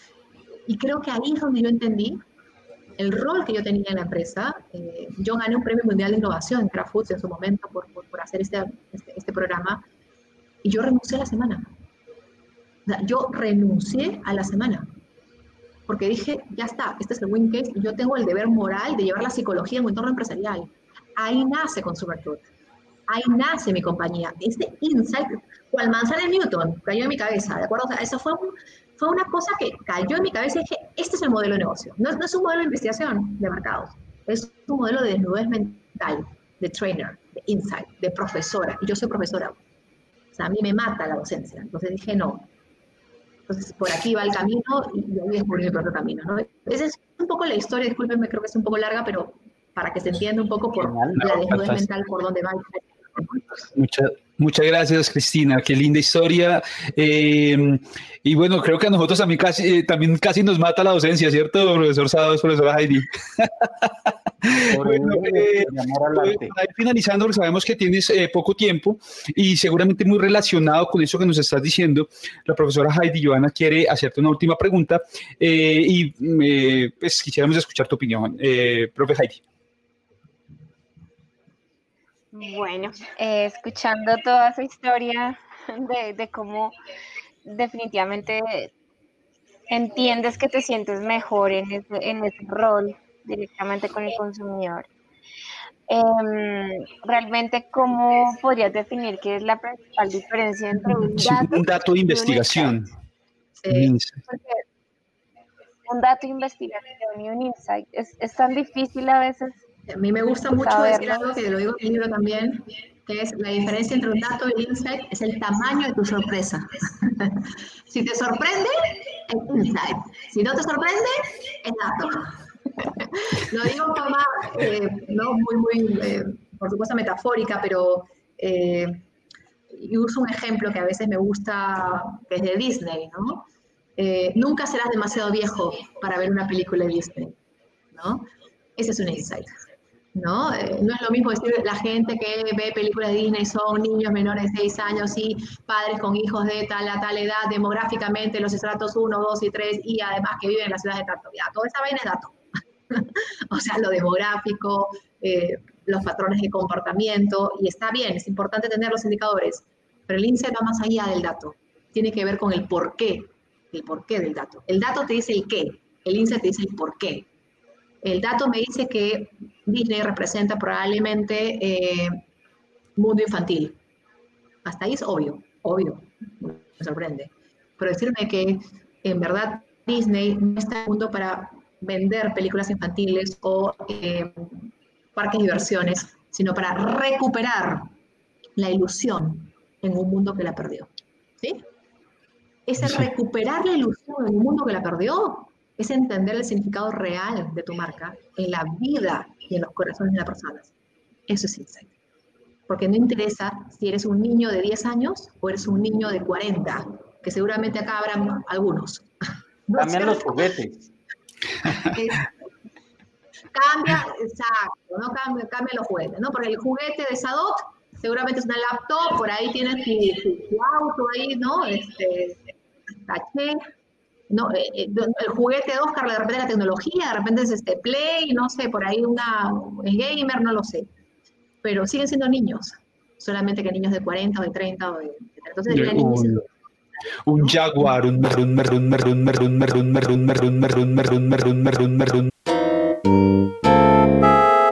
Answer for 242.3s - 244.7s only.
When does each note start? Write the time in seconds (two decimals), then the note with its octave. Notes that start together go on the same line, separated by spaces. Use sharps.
242.46 F2 E3 D#4
243.05 G2 A#4
243.64 C#2 A3 A#3 C4 A4
244.22 G#4 E5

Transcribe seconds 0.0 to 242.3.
y creo que ahí es donde yo entendí el rol que yo tenía en la empresa. Eh, yo gané un premio mundial de innovación en Kraft Foods en su momento por, por, hacer este, este, este, programa y yo renuncié a la semana. yo renuncié a la semana porque dije, ya está, este es el win case yo tengo el deber moral de llevar la psicología en un entorno empresarial. Ahí nace Consumer Truth. Ahí nace mi compañía. Este insight, cual manzana de Newton, cayó en mi cabeza, ¿de acuerdo? O sea, eso fue un, fue una cosa que cayó en mi cabeza y dije, este es el modelo de negocio. No, no es un modelo de investigación de mercados, es un modelo de desnudez mental, de trainer, de insight, de profesora. Y yo soy profesora. O sea, a mí me mata la docencia. Entonces dije, no. Entonces, por aquí va el camino y yo descubrí mi propio camino. ¿no? Esa es un poco la historia, discúlpenme, creo que es un poco larga, pero para que se entienda un poco por la desnudez mental, por dónde va. Muchas, muchas gracias, Cristina. Qué linda historia. Eh, y bueno, creo que a nosotros también casi, eh, también casi nos mata la docencia, ¿cierto, profesor Sados, profesora Heidi? bueno, eh, finalizando, porque sabemos que tienes poco tiempo y seguramente muy relacionado con eso que nos estás diciendo, la profesora Heidi Joana quiere hacerte una última pregunta y pues quisiéramos escuchar tu opinión. profe Heidi. Bueno, eh, escuchando toda esa historia de, cómo definitivamente entiendes que te sientes mejor en ese, en ese rol directamente con el consumidor. Em, realmente, ¿cómo podrías definir qué es la principal diferencia entre un dato, un dato de investigación? un dato de investigación y un insight es, es tan difícil a veces a mí me gusta mucho decir algo que lo digo en el libro también, que es la diferencia entre un dato y el insight es el tamaño de tu sorpresa. si te sorprende, es insight. Si no te sorprende, es dato. lo digo de forma eh, no muy, muy, eh, por supuesto, metafórica, pero eh, y uso un ejemplo que a veces me gusta, que es de Disney, ¿no? nunca serás demasiado viejo para ver una película de Disney, ¿no? Ese es un insight. ¿No? Eh, no es lo mismo decir la gente que ve películas de Disney son niños menores de 6 años y padres con hijos de tal a tal edad, demográficamente los estratos 1, 2 y 3 y además que viven en la ciudad de tanto. Ya, toda esa vaina es dato. o sea, lo demográfico, eh, los patrones de comportamiento, y está bien, es importante tener los indicadores, pero el INSEE va más allá del dato. Tiene que ver con el por qué el porqué del dato. El dato te dice el qué, el insight te dice el por qué. El dato me dice que Disney representa probablemente eh, mundo infantil. Hasta ahí es obvio, obvio, me sorprende. Pero decirme que en verdad Disney no está en el mundo para vender películas infantiles o eh, parques de diversiones, sino para recuperar la ilusión en un mundo que la perdió. ¿Sí? Ese recuperar la ilusión en un mundo que la perdió es entender el significado real de tu marca en la vida y en los corazones de las personas. Eso es insight. Porque no interesa si eres un niño de 10 años o eres un niño de 40, que seguramente acá habrán algunos. Cambian los juguetes. cambia, exacto, no cambia, cambia los juguetes, ¿no? Porque el juguete de Sadot seguramente es una laptop, por ahí tienes tu, auto ahí, ¿no? Este, taché, no, eh, eh, el juguete de Oscar de repente la tecnología, de repente es este Play, no sé, por ahí una, el gamer, no lo sé. Pero siguen siendo niños, solamente que niños de 40 o de 30 o de... Entonces, un, un jaguar, un merrun, merrun, merrun, merrun, merrun, merrun, merrun, merrun, merrun, merrun, merrun, merrun,